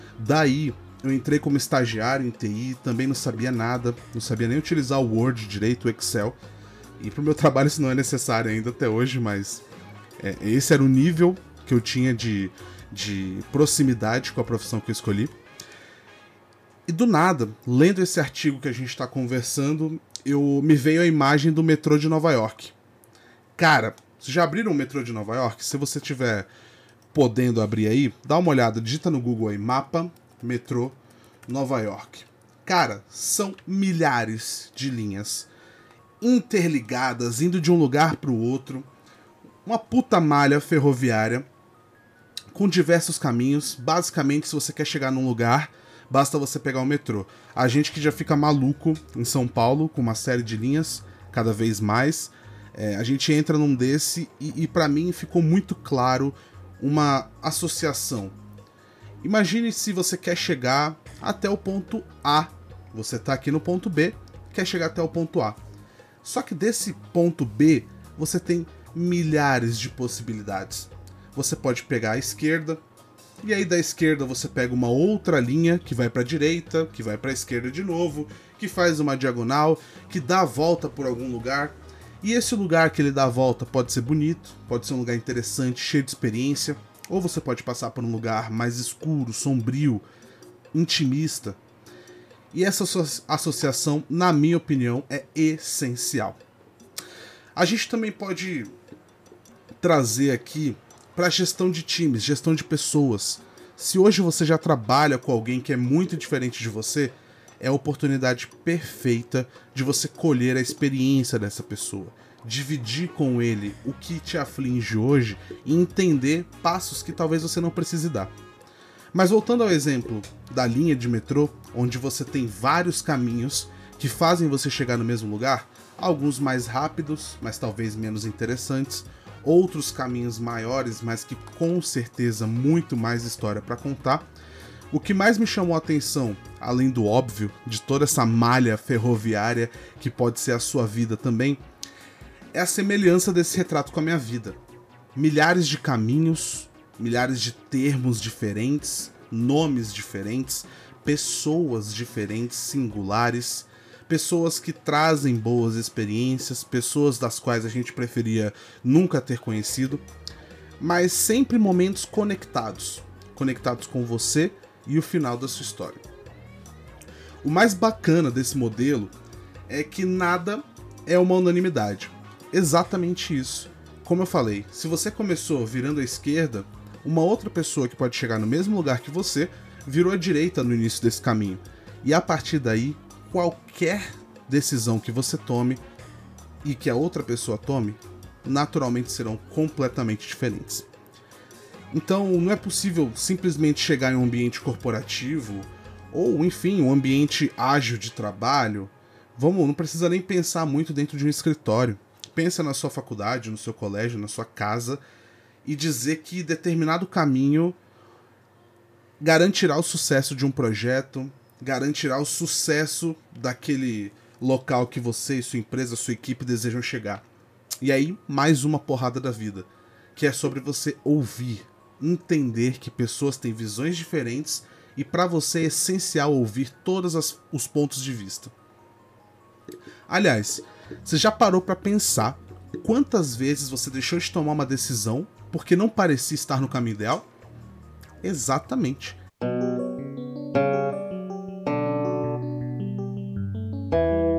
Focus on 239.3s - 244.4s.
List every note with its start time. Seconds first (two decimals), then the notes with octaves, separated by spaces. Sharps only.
239.41 B2 F#3
239.61 G4
239.79 C#5
239.99 C#3
240.17 B3
240.36 D4
240.54 C#3 G3
240.73 G4
240.92 D5
241.11 F#3
241.30 G4
241.48 F#3
241.67 B2 D3
241.86 C#4
242.05 F#4
242.24 B2
242.42 D4
242.61 B2
242.80 G3
242.98 G4
243.17 G3
243.36 G2
243.55 A3
243.73 C#4
243.92 E2 E3
244.11 G3